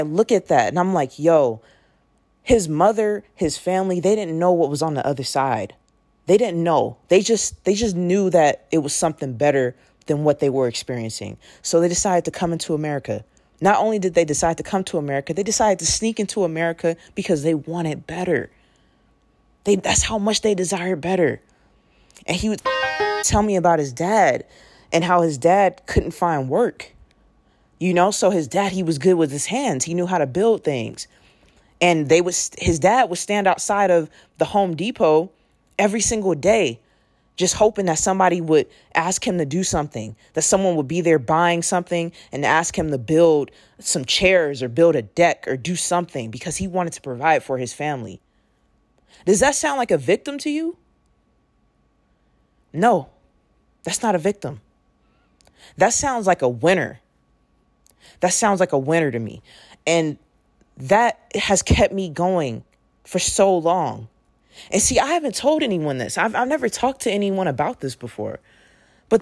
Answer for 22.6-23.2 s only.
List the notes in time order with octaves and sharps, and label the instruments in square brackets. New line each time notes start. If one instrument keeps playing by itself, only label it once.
[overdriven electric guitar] D#4 [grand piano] C5 C6
[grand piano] G5 G6
G#4 G#5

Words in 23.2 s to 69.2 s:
tell me about his dad and how his dad couldn't find work. You know, so his dad, he was good with his hands. He knew how to build things. And they was his dad would stand outside of the Home Depot every single day just hoping that somebody would ask him to do something, that someone would be there buying something and ask him to build some chairs or build a deck or do something because he wanted to provide for his family. Does that sound like a victim to you? No, that's not a victim. That sounds like a winner. That sounds like a winner to me. And that has kept me going for so long. And see, I haven't told anyone this. I've, I've never talked to anyone about this before. But